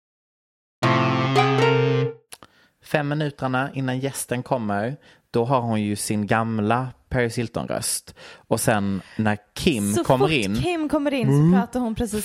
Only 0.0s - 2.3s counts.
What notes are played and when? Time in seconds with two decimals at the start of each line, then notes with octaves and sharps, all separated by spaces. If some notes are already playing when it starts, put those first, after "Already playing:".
0.83 A2 C3 F3
1.36 G#4 F#5 G5
1.58 A4 A#4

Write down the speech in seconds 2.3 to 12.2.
fem minuterna innan gästen kommer, då har hon ju sin gamla Paris Hilton-röst. Och sen när Kim så kommer fort in Kim kommer in så pratar hon precis